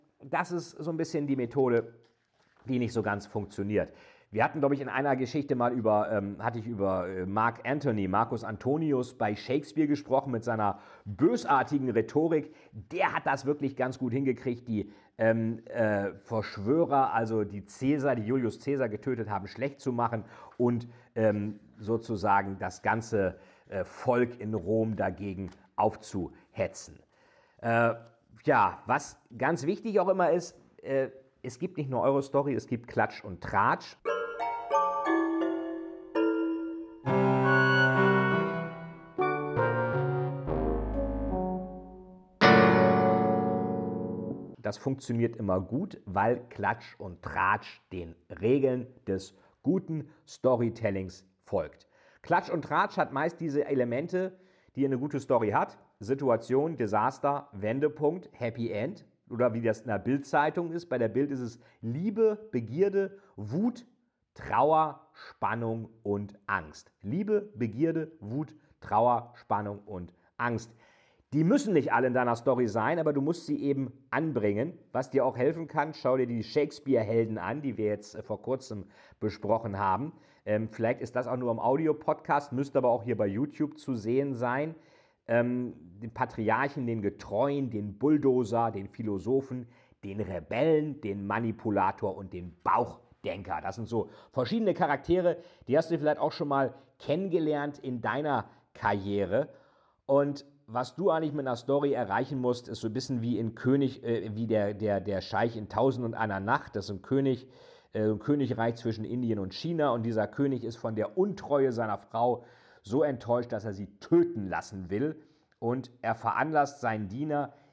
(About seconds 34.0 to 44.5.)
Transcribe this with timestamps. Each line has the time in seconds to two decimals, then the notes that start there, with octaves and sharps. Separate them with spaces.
34.05 G#4 A#4 B4 D5 C6
34.40 F5 G5 A#5
34.70 G#4 C#5 A5 D6
35.05 E4 F#4 G4 D#5 F#5 G5
35.41 F#4 C5 E5
36.15 E4 A4 B4 C5 D5 B5
37.06 C3 G3 G#5
37.44 C#5 F#6
37.95 G3 F#4 A#4
38.30 E3
39.19 D3 F#4 D6
39.56 A#2 A#4 C5
39.93 C#3 F#4
40.47 G#1 D#2
40.95 C#4
41.30 F#3
42.41 C#2 F#2 A2 F#3 F#4 D5